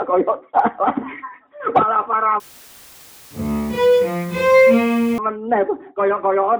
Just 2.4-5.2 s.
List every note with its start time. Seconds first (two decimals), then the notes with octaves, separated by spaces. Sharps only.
3.36 D2
3.71 B4
4.02 F3
4.33 C5
4.69 A#3